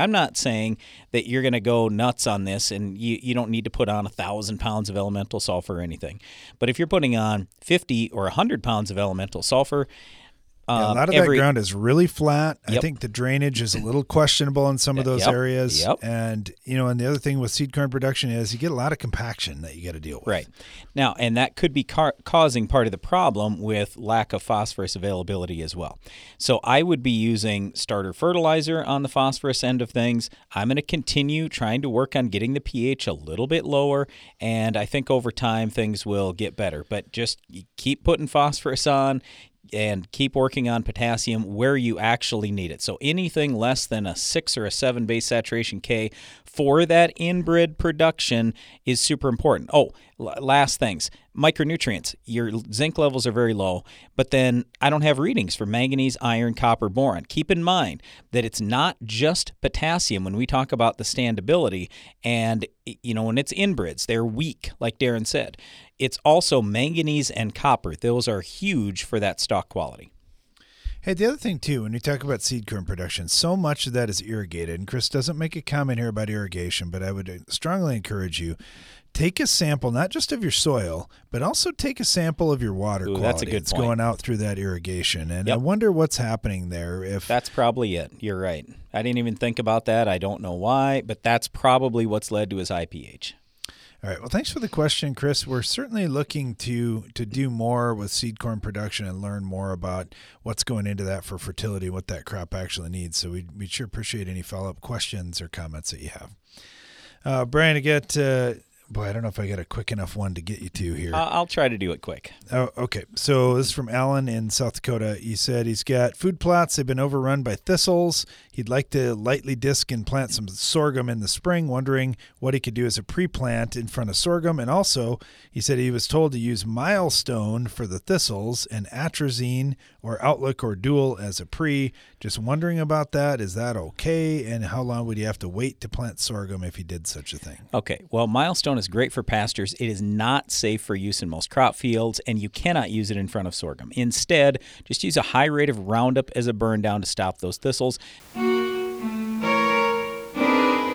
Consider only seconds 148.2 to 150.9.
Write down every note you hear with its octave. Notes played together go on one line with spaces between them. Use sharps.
A#3 F#4
A3
E3 A#4 C#5
C4 D4 D#4 G#4 A#4 B4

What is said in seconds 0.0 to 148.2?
I'm not saying that you're going to go nuts on this and you, you don't need to put on a thousand pounds of elemental sulfur or anything. But if you're putting on 50 or 100 pounds of elemental sulfur, yeah, a um, lot of every, that ground is really flat. Yep. I think the drainage is a little questionable in some of those yep. areas. Yep. And you know, and the other thing with seed corn production is you get a lot of compaction that you got to deal with. Right now, and that could be car- causing part of the problem with lack of phosphorus availability as well. So I would be using starter fertilizer on the phosphorus end of things. I'm going to continue trying to work on getting the pH a little bit lower, and I think over time things will get better. But just keep putting phosphorus on and keep working on potassium where you actually need it. So anything less than a 6 or a 7 base saturation K for that inbred production is super important. Oh, last things micronutrients. Your zinc levels are very low, but then I don't have readings for manganese, iron, copper, boron. Keep in mind that it's not just potassium when we talk about the standability and you know when it's inbreds, they're weak like Darren said. It's also manganese and copper. Those are huge for that stalk quality. Hey, the other thing too, when we talk about seed corn production, so much of that is irrigated. And Chris doesn't make a comment here about irrigation, but I would strongly encourage you take a sample not just of your soil, but also take a sample of your water Ooh, quality. That's a good it's point. going out through that irrigation, and yep. I wonder what's happening there. If that's probably it, you're right. I didn't even think about that. I don't know why, but that's probably what's led to his high pH. All right. Well, thanks for the question, Chris. We're certainly looking to to do more with seed corn production and learn more about what's going into that for fertility, what that crop actually needs. So we we sure appreciate any follow up questions or comments that you have. Uh, Brian, I get. Uh, Boy, I don't know if I got a quick enough one to get you to here. Uh, I'll try to do it quick. Oh, okay. So this is from Alan in South Dakota. He said he's got food plots. They've been overrun by thistles. He'd like to lightly disc and plant some sorghum in the spring, wondering what he could do as a pre-plant in front of sorghum. And also, he said he was told to use milestone for the thistles and atrazine or outlook or dual as a pre. Just wondering about that. Is that okay? And how long would he have to wait to plant sorghum if he did such a thing? Okay. Well, milestone is great for pastures. It is not safe for use in most crop fields, and you cannot use it in front of sorghum. Instead, just use a high rate of Roundup as a burn down to stop those thistles.